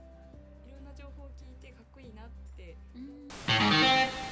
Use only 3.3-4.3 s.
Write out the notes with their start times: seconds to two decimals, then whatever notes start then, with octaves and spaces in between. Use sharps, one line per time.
3.49 A2
3.60 G#2
3.71 D#3
3.82 C4